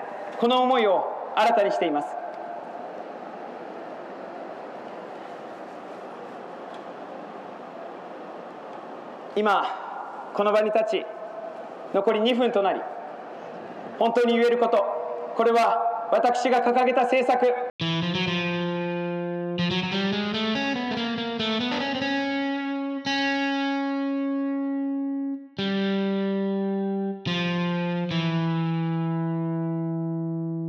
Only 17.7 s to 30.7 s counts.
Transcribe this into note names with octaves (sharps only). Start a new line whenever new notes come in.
E3
F3
F#3
F3
F3
F#3
F#3
G3
G#3
A3
C#4
B3
A3
A#3
A#3
A3
B3
D4
C#4
C4
C#4
C#4
G3
F3
E3